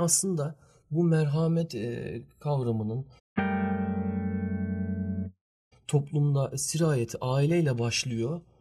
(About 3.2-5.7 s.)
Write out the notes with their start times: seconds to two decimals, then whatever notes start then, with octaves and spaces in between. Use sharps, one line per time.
3.37 F#2 G3 A3 A#4 G5